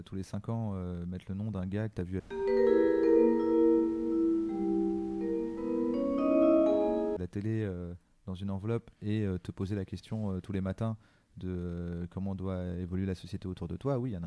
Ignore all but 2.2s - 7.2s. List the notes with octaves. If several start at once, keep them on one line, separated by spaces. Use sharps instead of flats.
A#3 G4
B4
A#4
E4 G#4
A#3 A#4
E4
G#3
E4
G3 G4
E4
G#3 A#3 A#4
B3 E4 B4
G#3 C#4 C#5
D#4 D#5
E4
E4 E5
A#3 G#4 G#5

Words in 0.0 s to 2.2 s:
tous les 5 ans, euh, mettre le nom d'un gars que tu as vu à